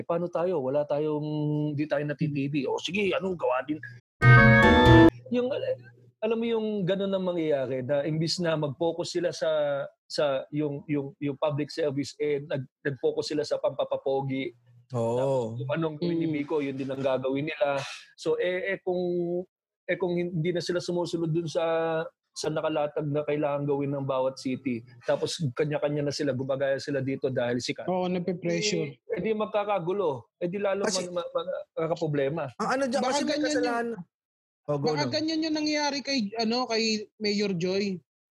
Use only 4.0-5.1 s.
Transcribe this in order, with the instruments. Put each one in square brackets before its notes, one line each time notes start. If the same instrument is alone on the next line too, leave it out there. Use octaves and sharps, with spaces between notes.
[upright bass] B2 [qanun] A#3 [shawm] D#4
[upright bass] A3 [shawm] C#5
[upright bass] D#2 [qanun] B2 A#3 [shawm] A5
[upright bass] A#2 D3 [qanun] E4 F4 A#4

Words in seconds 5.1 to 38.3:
Yung, alam mo yung ganun ang mangyayari na imbis na mag-focus sila sa sa yung yung yung public service eh nag nag-focus sila sa pampapapogi Oo. kung anong gawin ni Mm. Miko, yun din ang gagawin nila. So eh, eh kung eh kung hindi na sila sumusunod dun sa sa nakalatag na kailangan gawin ng bawat city. Tapos kanya-kanya na sila, gumagaya sila dito dahil sikat. Oo, nape-pressure. Eh, eh di magkakagulo. Eh di lalo Kasi- mag, mag, magkakaproblema. Ang ano dyan, Baka kasi may ganyan kasalanan. Oh, Baka ganyan yung nangyayari kay ano kay Mayor Joy.